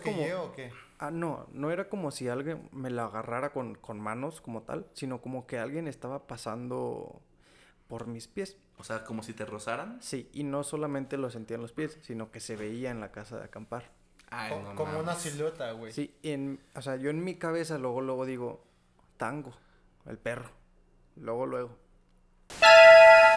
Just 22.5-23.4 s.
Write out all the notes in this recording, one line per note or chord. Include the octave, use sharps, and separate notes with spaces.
E5 A5 F6 G#6 B6 D#7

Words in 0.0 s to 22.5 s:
como... ¿Cosquilleo o qué? Ah, no, no era como si alguien me la agarrara con, con manos como tal, sino como que alguien estaba pasando por mis pies. O sea, como si te rozaran. Sí, y no solamente lo sentía en los pies, sino que se veía en la casa de acampar. Ay, no como una silueta, güey. Sí, y en, o sea, yo en mi cabeza luego, luego digo, tango, el perro. Luego, luego.